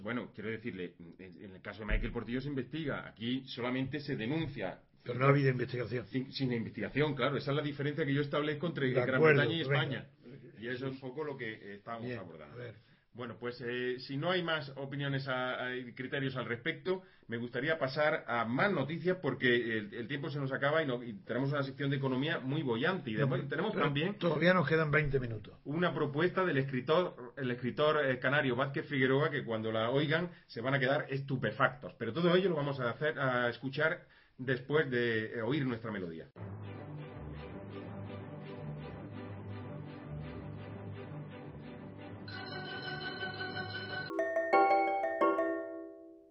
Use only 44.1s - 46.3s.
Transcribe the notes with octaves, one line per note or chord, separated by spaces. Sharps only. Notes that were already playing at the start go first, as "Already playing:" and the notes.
Already playing: E4 G4 B4
E5
E5
E4 G4 B4 D5 G5
D5 G5
D5
E5
E4 G4 B4 D5
E5